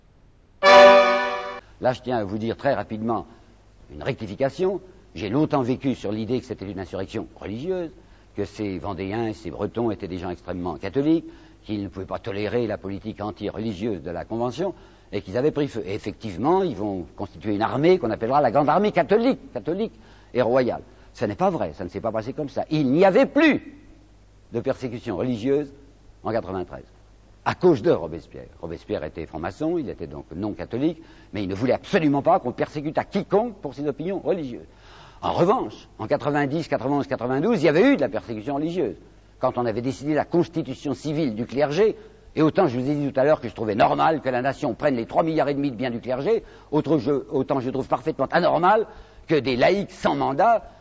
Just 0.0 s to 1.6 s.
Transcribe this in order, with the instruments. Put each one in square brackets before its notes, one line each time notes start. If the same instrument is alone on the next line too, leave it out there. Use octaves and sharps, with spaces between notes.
[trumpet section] G3 B3 F#4 D5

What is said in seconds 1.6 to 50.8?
Là, je tiens à vous dire très rapidement une rectification. J'ai longtemps vécu sur l'idée que c'était une insurrection religieuse, que ces Vendéens et ces Bretons étaient des gens extrêmement catholiques, qu'ils ne pouvaient pas tolérer la politique anti-religieuse de la Convention, et qu'ils avaient pris feu. Et effectivement, ils vont constituer une armée qu'on appellera la Grande Armée catholique, catholique et royale. Ce n'est pas vrai, ça ne s'est pas passé comme ça. Il n'y avait plus de persécution religieuse en 93. À cause de Robespierre. Robespierre était franc-maçon, il était donc non catholique, mais il ne voulait absolument pas qu'on persécutât quiconque pour ses opinions religieuses. En revanche, en 90, 91, 92, il y avait eu de la persécution religieuse. Quand on avait décidé la constitution civile du clergé, et autant je vous ai dit tout à l'heure que je trouvais normal que la nation prenne les 3 milliards et demi de biens du clergé, je, autant je trouve parfaitement anormal que des laïcs sans mandat